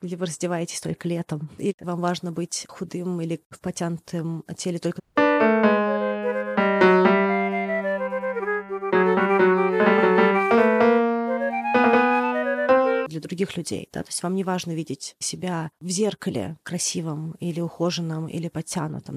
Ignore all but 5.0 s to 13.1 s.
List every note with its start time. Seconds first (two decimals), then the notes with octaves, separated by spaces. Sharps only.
5.17 D4 B4
5.40 A3 A#4
5.63 G#3 B4
5.87 C#5
6.00 C5
6.23 B4
6.34 C5
6.46 C5
6.57 G3 D#5
6.81 F#3
7.05 G3 E5
7.28 F5
7.52 F5
7.67 E5
7.83 D5
7.99 C5
8.11 C5
8.22 C5
8.35 A#4
8.41 G4
8.46 G#4
8.69 G4
8.81 G4
8.92 F#3 G#4
9.05 A4
9.16 G3 F#4
9.28 G4
9.39 F#3 F#4
9.56 G4
9.71 A4
9.80 G#3
9.86 G3
9.98 G3
10.03 F#3
10.18 G3
10.33 G4
10.51 A#3
10.57 A3 B4
10.80 A#3
11.27 C5
11.39 C#5
11.51 G5
11.63 G#5
11.74 B3
11.84 A#3
11.93 B3
12.22 A5
12.34 D#5
12.45 C#5
12.57 D5
12.69 C4 C5
12.84 A#4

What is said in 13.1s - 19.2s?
для других людей. Да? То есть вам не важно видеть себя в зеркале красивым или ухоженным, или подтянутым.